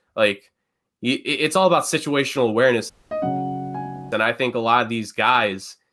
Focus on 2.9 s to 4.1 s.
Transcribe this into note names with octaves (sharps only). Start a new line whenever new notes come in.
D#5
C#3 F#3 C#4 F#5
G#5